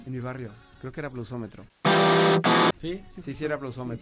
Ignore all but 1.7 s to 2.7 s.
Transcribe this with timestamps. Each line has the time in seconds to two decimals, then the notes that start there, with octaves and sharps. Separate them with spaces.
1.86 E3 G3 F4 G4
2.45 B2 E3 F3 G#3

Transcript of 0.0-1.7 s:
en mi barrio. Creo que era aplausómetro.